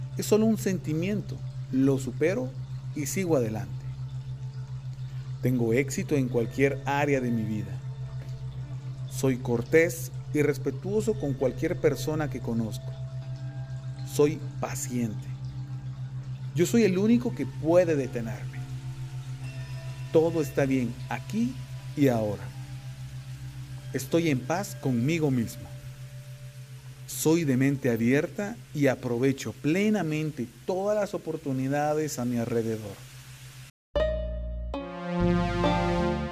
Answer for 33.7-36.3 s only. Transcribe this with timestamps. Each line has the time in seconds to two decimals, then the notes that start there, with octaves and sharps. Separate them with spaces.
33.96 A#1 D5 D#5
34.74 F3 C#4
35.20 G#1 G#2 B2
35.64 D4 G4
35.98 D2 G3 A3